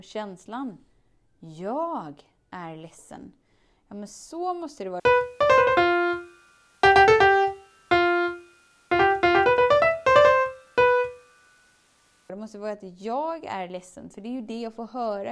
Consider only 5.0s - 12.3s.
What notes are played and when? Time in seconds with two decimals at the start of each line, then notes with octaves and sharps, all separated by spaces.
5.05 B4
5.40 D5
5.50 C5
5.58 B4
5.67 C5
5.77 F4
6.83 G4
6.96 G4
7.08 A4
7.20 G4
7.91 F4
8.91 F4
8.99 G4
9.23 F4
9.35 G4
9.46 B4
9.58 B4
9.70 D5
9.82 E5
10.06 C5
10.16 D5
10.25 C5
10.78 B4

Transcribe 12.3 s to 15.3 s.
Det måste vara att jag är ledsen, för det är ju det jag får höra